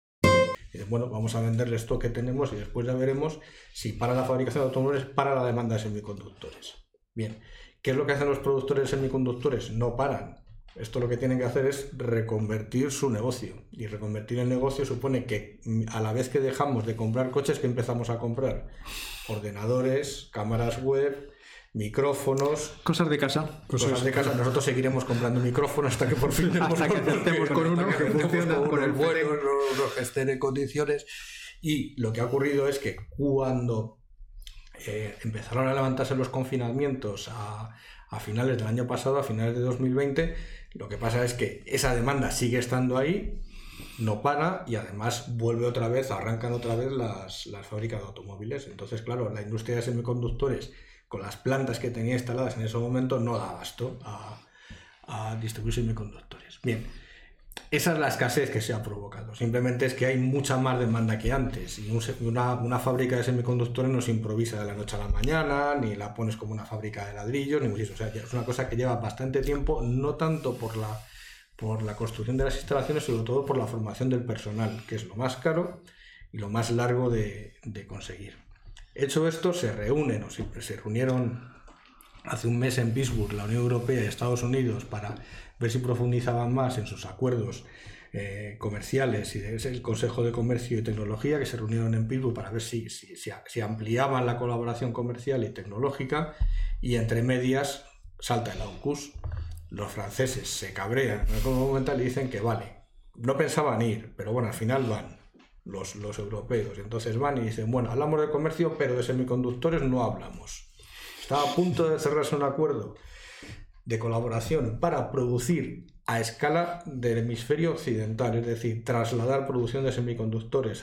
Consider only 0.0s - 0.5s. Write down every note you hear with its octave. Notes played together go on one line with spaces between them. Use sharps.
C5